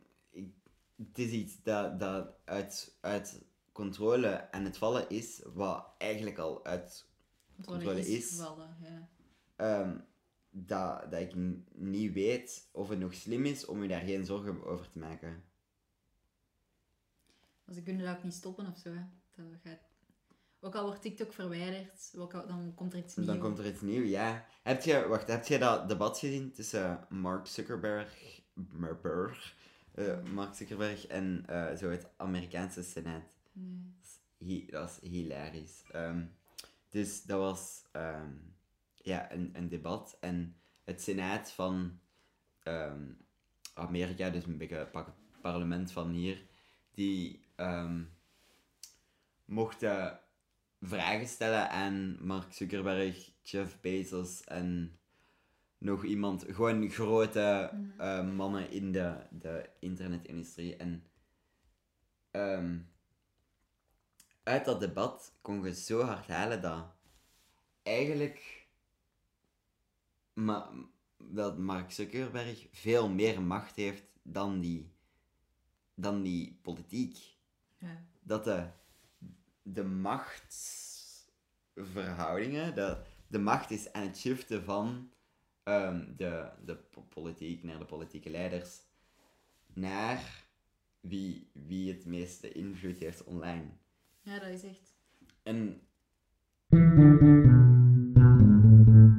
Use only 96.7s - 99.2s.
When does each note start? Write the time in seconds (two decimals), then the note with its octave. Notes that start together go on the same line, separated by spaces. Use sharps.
96.73 E3
96.97 D3
97.21 D3
97.44 B2
98.16 B2
98.39 G#2
98.64 A2
98.87 A2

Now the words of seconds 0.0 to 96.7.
ik, het is iets dat, dat uit, uit controle aan het vallen is, wat eigenlijk al uit controle is, is. gevallen. Ja. ehm, dat, dat ik niet weet of het nog slim is om je daar geen zorgen over te maken. Maar ze kunnen dat ook niet stoppen of zo. Hè. Dat gaat... Ook al wordt TikTok verwijderd, ook al, dan komt er iets nieuws. Dan komt er iets nieuws, ja. Heb je, wacht, heb je dat debat gezien tussen Mark Zuckerberg, Merberg, eh, Mark Zuckerberg en eh, zo het Amerikaanse Senaat? Nee. Dat is hilarisch. Ehm, dus dat was ehm, ja, een, een debat. En het Senaat van ehm, Amerika, dus een beetje het parlement van hier, die ehm, mochten vragen stellen aan Mark Zuckerberg, Jeff Bezos en nog iemand, gewoon grote eh, mannen in de, de internetindustrie. En ehm, uit dat debat kon je zo hard halen dat eigenlijk ma dat Mark Zuckerberg veel meer macht heeft dan die, dan die politiek Ja. dat de, de machtsverhoudingen, de, de macht is aan het shiften van ehm, de, de po- politiek naar de politieke leiders naar wie, wie het meeste invloed heeft online. ja, dat is echt... En